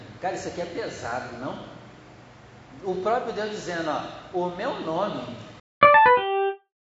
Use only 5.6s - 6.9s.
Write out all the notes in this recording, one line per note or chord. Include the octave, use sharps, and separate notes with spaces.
D5
A5
B4
G4